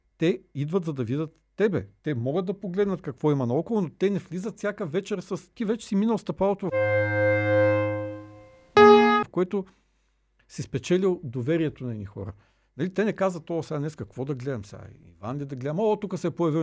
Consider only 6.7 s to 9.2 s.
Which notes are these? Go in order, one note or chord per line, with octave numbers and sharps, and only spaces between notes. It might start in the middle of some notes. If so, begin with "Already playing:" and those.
G#2 C5
A#3 G#4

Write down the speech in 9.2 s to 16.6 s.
в което си спечелил доверието на едни хора. Нали, те не казват, о, сега днес какво да гледам сега? Иван ли да гледам? О, тук се е появил